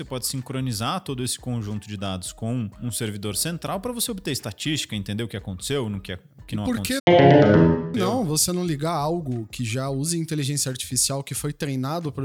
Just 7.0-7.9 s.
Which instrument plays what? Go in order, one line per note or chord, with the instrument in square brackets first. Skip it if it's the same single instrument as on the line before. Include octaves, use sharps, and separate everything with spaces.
[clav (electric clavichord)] F3
C#3
D3
G#2
E2